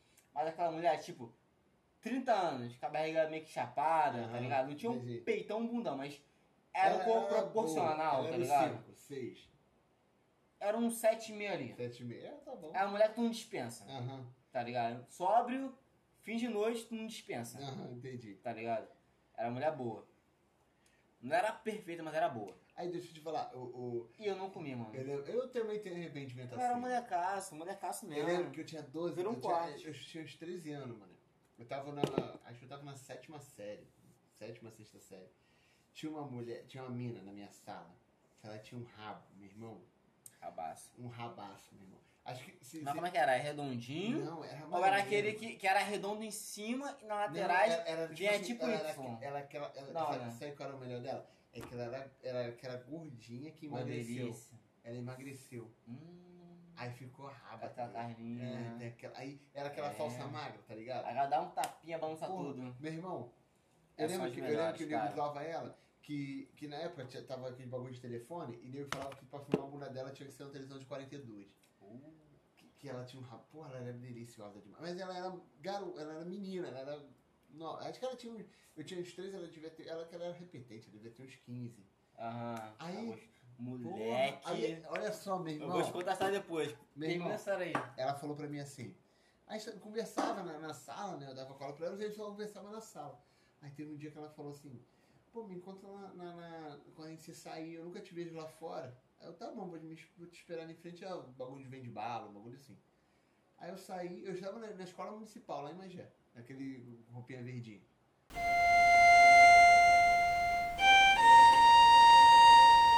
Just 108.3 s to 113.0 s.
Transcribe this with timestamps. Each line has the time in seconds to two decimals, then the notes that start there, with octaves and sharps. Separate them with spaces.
108.41 F5
110.81 G5
111.20 A#5
111.61 A#5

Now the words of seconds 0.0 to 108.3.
Mas aquela mulher, tipo, 30 anos, com a barriga meio que chapada, tá Aham, ligado? Não tinha um entendi. peitão, um bundão, mas era um Ela corpo era proporcional, boa, tá ligado? cinco, seis, Era um 7,5 ali. Sete e meia. É, tá bom. É a mulher que tu não dispensa, Aham. tá ligado? Sóbrio, fim de noite, tu não dispensa, Aham, entendi. tá ligado? Era mulher boa. Não era perfeita, mas era boa. Aí deixa eu te falar, o, o, E eu não comi, mano. eu, lembro- eu também tenho arrependimento Eu era assim. molecaço, molecaço Eu mesmo. lembro que eu tinha 12 Virou um eu, tinha, eu tinha uns 13 anos, mano. Eu tava na. Acho que eu tava na sétima série. Sétima, sexta série. Tinha uma mulher, tinha uma mina na minha sala. Que ela tinha um rabo, meu irmão. Rabaço. Um rabaço, meu irmão. Acho que. Se, Mas se- como é que era? Redondinho? Não, era Ou era aquele que, que era redondo em cima e Não, laterais era, era, vinha assim, tipo ela, Y. Era, ela, aquela, ela, Não, sabe, né? sabe qual era o melhor dela? É que ela era, era aquela gordinha que Uma emagreceu. delícia. Ela emagreceu. Hum, Aí ficou raba. aquela tá carninha. É, tem aquela, aí era aquela É. falsa magra, tá ligado? Ela dá um tapinha, balança Pô, tudo. Meu irmão, É, eu são lembro, as que, eu lembro melhores, que o nego cara. zoava ela, que, que na época tinha- tava aquele bagulho de telefone, e o nego falava que pra filmar a bunda dela tinha que ser uma televisão de 42. Que, que ela tinha um rabo, porra, ela era deliciosa demais. Mas ela era garo, ela era menina, ela era. Não, acho que ela tinha uns. Eu tinha uns 13, ela devia ter. Ela ela era repetente, ela devia ter uns 15. Aham. Aí, Eu gosto- Porra, Moleque. aí, olha só, meu eu irmão. vou te contar a história depois. Meu irmão. essa aí. Ela falou pra mim assim. Aí eu conversava na, na sala, né? Eu dava cola pra ela e a gente só conversava na sala. Aí teve um dia que ela falou assim, pô, me encontra lá na, na- quando a gente sair, eu nunca te vejo lá fora. Aí eu, tá bom, vou, me, vou te esperar ali em frente ao bagulho de vende bala, um bagulho assim. Aí eu saí, eu estava na, na escola municipal, lá em Magé, naquele roupinha verdinha.